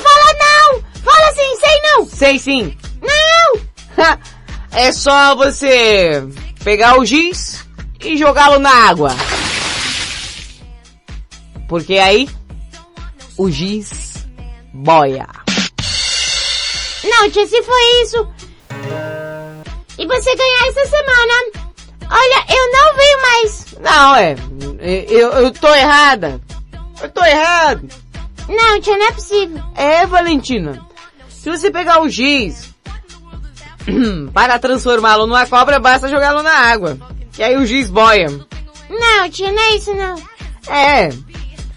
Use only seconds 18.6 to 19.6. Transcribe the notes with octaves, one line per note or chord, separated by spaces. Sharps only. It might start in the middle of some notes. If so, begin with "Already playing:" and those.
C#3
C#3
D#3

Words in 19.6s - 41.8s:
e você ganhar essa semana, olha, eu não venho mais. Não, é, eu, eu tô errada. Eu tô errado. Não, tia, não é possível. É, Valentina. Se você pegar o giz para transformá-lo numa cobra, basta jogá-lo na água. E aí o giz boia. Não, tia, não é isso não. É.